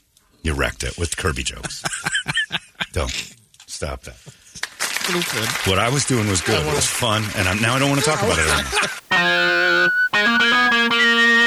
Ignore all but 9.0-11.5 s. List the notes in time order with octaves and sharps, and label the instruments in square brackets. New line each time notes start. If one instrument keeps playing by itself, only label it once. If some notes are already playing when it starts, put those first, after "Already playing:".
[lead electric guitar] F#3 [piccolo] A#6
[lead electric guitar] F3
[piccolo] G#6
F#6
[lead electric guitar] G#3 [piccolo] A#6
[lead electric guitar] A#3 [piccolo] G#6
[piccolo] F#6
[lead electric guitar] A#3 [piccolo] G#6
[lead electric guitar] B3
A#3
A#3
[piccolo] B6
A#6
A#6